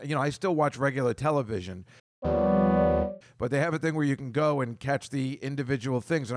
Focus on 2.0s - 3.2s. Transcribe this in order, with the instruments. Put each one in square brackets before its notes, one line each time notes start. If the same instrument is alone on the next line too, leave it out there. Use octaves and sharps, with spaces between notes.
[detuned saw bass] D#2 [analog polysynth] F3 G3 [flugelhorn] B3 [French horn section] C#5 D5